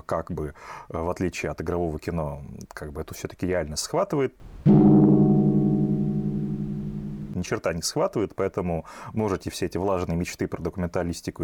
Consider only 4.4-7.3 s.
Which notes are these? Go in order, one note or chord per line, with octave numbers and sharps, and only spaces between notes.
D3 D#3 G3 G#3 F#4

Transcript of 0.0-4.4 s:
как бы, э, в отличие от игрового кино, как бы это все-таки реальность схватывает,